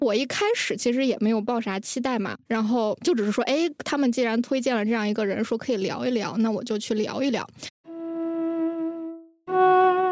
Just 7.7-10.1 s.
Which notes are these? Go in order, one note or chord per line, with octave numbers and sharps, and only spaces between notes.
E4
F#4